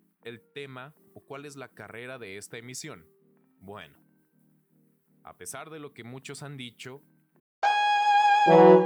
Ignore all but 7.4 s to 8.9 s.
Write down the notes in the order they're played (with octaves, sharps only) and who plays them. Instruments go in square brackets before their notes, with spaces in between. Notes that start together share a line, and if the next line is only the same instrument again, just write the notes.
[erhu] G#5
[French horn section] E3 F#3